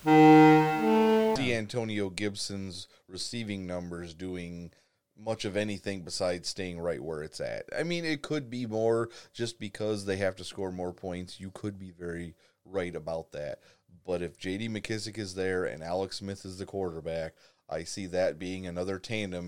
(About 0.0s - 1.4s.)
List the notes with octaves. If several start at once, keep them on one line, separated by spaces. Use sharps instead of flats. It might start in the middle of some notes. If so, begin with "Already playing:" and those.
D#3
A3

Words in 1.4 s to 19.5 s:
see Antonio Gibson's receiving numbers doing much of anything besides staying right where it's at. I mean, it could be more just because they have to score more points. You could be very right about that. But if JD McKissic is there and Alex Smith is the quarterback, I see that being another tandem.